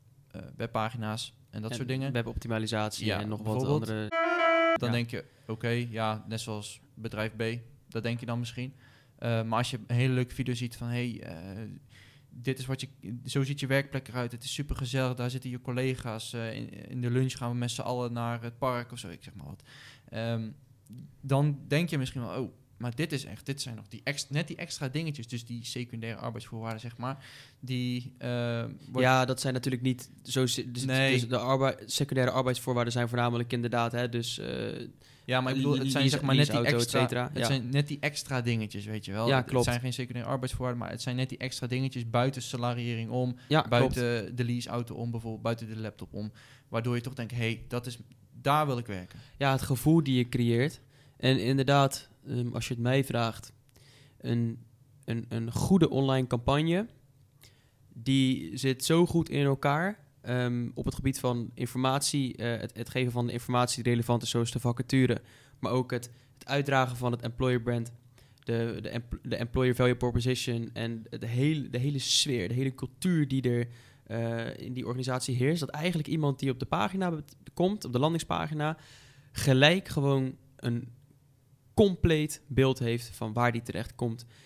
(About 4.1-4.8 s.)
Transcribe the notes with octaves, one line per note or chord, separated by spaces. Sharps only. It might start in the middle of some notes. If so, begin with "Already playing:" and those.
E4
F4
E4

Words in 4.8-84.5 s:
Dan ja. denk je, oké, ja, net zoals bedrijf B, dat denk je dan misschien. Eh, maar als je een hele leuke video ziet van, hey, eh, dit is wat je, zo ziet je werkplek eruit. Het is super gezellig, daar zitten je collega's. eh, in, de lunch gaan we met z'n allen naar het park of zo, ik zeg maar wat. Ehm, dan denk je misschien wel, oh, maar dit is echt, dit zijn nog die extra, net die extra dingetjes, dus die secundaire arbeidsvoorwaarden, zeg maar, die... wordt- Ja, dat zijn natuurlijk niet zo. Dus, Nee. dus de arbeid, secundaire arbeidsvoorwaarden zijn voornamelijk inderdaad, hè, dus eh, Ja, maar ik bedoel, het zijn zeg maar net die extra, cetera, het ja. zijn net die extra dingetjes, weet je wel. Ja, Het- klopt. Het zijn geen secundaire arbeidsvoorwaarden, maar het zijn net die extra dingetjes buiten salariering om, ja, klopt. buiten de leaseauto om, bijvoorbeeld buiten de laptop om, waardoor je toch denkt, hé, hey, dat is, daar wil ik werken. Ja, het gevoel die je creëert. En inderdaad, ehm, als je het mij vraagt, een, een, een goede online campagne, die zit zo goed in elkaar ehm, op het gebied van informatie, eh, het, geven van de informatie die relevant is, zoals de vacature, maar ook het, het uitdragen van het employer brand, de, de, de employer value proposition en de hele, de hele sfeer, de hele cultuur die er eh, in die organisatie heerst. Dat eigenlijk iemand die op de pagina komt, op de landingspagina, gelijk gewoon een compleet beeld heeft van waar die terecht komt